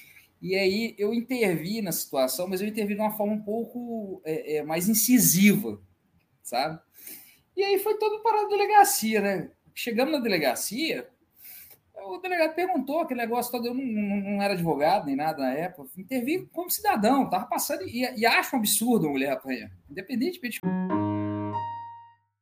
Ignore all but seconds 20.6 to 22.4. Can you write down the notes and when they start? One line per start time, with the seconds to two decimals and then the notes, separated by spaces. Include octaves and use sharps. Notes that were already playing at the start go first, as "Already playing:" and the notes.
20.63 F#3
20.90 G#2
21.53 A#5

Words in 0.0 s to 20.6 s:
E aí eu intervi na situação, mas eu intervi de uma forma um pouco é, é, mais incisiva, sabe? E aí foi todo para a delegacia, né? Chegamos na delegacia, o delegado perguntou aquele negócio todo. Eu não, não, era advogado nem nada na época. Intervi como cidadão, estava passando e, e, acho um absurdo a mulher apanhar, independente de